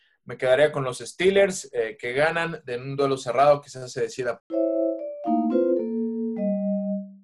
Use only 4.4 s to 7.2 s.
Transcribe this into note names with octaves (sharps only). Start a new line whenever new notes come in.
E4 C5 C#5 E5
D5
A3 A#3 D#4 E4 F5
C4 E4 F4 B4 C5
A#3 A4
G3 D#5